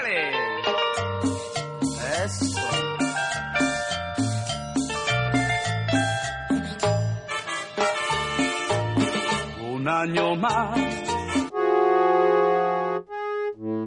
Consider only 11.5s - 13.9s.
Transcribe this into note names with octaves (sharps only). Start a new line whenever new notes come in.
F3 F#4 G#4
G#4
A2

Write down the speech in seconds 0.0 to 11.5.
Más